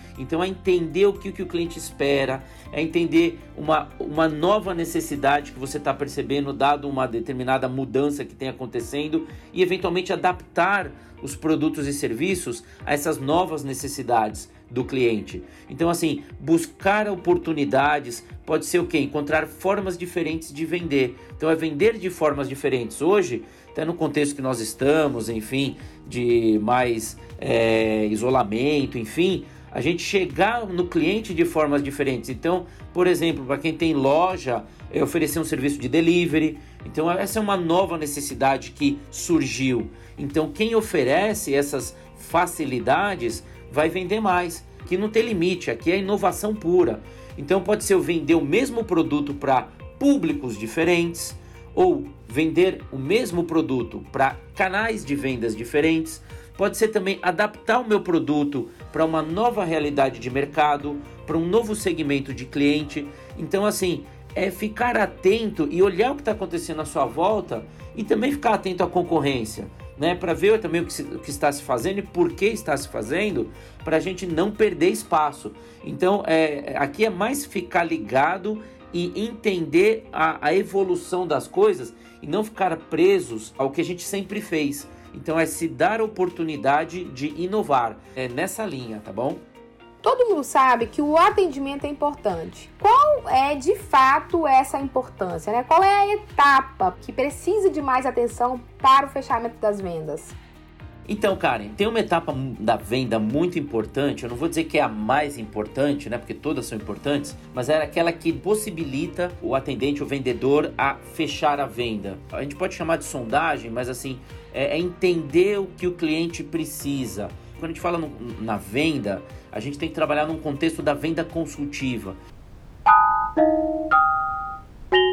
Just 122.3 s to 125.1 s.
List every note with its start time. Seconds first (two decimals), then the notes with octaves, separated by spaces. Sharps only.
122.86 G#5 A5 B5 D#6 F#6
123.37 D#4 E4 D#5 F5
123.91 G5 D#6 F6
124.92 F#4 G#5 A#6 F7 G7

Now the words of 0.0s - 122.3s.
Então, é entender o que, que o cliente espera, é entender uma, uma nova necessidade que você está percebendo, dado uma determinada mudança que tem acontecendo, e eventualmente adaptar os produtos e serviços a essas novas necessidades do cliente. Então, assim, buscar oportunidades pode ser o que? Encontrar formas diferentes de vender. Então, é vender de formas diferentes. Hoje, até no contexto que nós estamos, enfim, de mais é, isolamento, enfim, a gente chegar no cliente de formas diferentes. Então, por exemplo, para quem tem loja, é oferecer um serviço de delivery. Então, essa é uma nova necessidade que surgiu. Então, quem oferece essas facilidades vai vender mais, que não tem limite, aqui é inovação pura. Então, pode ser eu vender o mesmo produto para públicos diferentes ou vender o mesmo produto para canais de vendas diferentes. Pode ser também adaptar o meu produto para uma nova realidade de mercado, para um novo segmento de cliente. Então, assim, é ficar atento e olhar o que está acontecendo à sua volta e também ficar atento à concorrência, né? Para ver também o que, se, o que, está se fazendo e por que está se fazendo, para a gente não perder espaço. Então, é, aqui é mais ficar ligado e entender a, a evolução das coisas e não ficar presos ao que a gente sempre fez. Então é se dar oportunidade de inovar. É nessa linha, tá bom? Todo mundo sabe que o atendimento é importante. Qual é de fato essa importância? Né? Qual é a etapa que precisa de mais atenção para o fechamento das vendas? Então, Karen, tem uma etapa da venda muito importante. Eu não vou dizer que é a mais importante, né? Porque todas são importantes, mas é aquela que possibilita o atendente, o vendedor, a fechar a venda. A gente pode chamar de sondagem, mas assim, é, é entender o que o cliente precisa. Quando a gente fala no, na venda, a gente tem que trabalhar num contexto da venda consultiva.